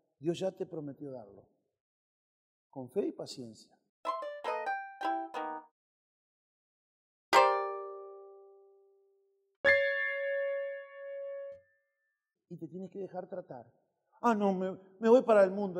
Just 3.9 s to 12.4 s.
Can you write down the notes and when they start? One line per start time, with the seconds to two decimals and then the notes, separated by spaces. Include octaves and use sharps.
4.05 E5 B5 C6
4.22 D5
4.44 A#3 A4 B4 D#5
4.66 G5
5.01 E4 G4 G5
5.34 D#3 A#3 B3
7.33 G4 A#4 C5 D5
9.65 C#5 G#6 A6 C7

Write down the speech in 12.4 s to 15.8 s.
Y te tienes que dejar tratar. Ah, no, me, me voy para el mundo.